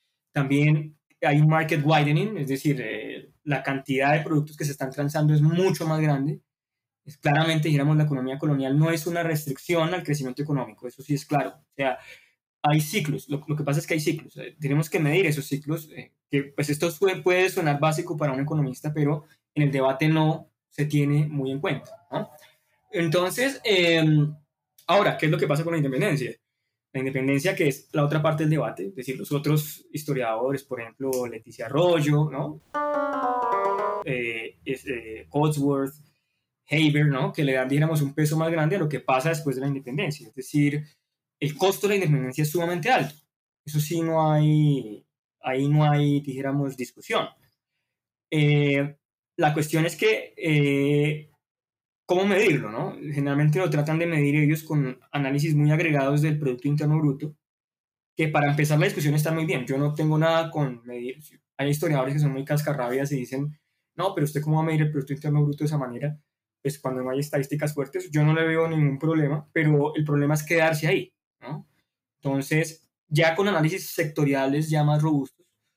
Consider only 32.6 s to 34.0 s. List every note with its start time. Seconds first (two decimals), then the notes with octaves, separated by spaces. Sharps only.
32.74 D4
32.94 C#4
33.13 C4
33.23 B3
33.42 A#3
33.52 G3
33.65 G3
33.78 G#3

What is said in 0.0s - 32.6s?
También hay market widening, es decir, la cantidad de productos que se están transando es mucho más grande. Es claramente, digamos, la economía colonial no es una restricción al crecimiento económico, eso sí es claro. O sea, hay ciclos, lo, que pasa es que hay ciclos, eh, tenemos que medir esos ciclos, eh, que pues esto puede, sonar básico para un economista, pero en el debate no se tiene muy en cuenta. Entonces, em, ahora, ¿qué es lo que pasa con la independencia? La independencia, que es la otra parte del debate, es decir, los otros historiadores, por ejemplo, Leticia Arroyo, ¿no?